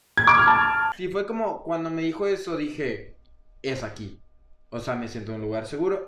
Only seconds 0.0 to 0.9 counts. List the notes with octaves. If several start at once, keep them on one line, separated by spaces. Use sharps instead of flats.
G#6
D6
F6
A5